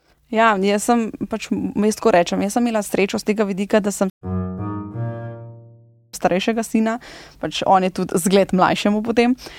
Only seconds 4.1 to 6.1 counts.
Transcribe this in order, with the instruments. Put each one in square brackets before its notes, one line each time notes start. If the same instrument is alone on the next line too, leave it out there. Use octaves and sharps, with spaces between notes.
[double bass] F#2
G#2
A#2